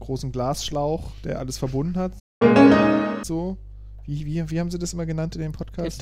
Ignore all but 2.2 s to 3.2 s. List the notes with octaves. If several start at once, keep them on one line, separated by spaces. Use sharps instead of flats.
A#2 G#3 A#3
C#4
D#4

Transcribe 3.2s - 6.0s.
So. Wie, wie, wie haben sie das immer genannt in dem Der Podcast?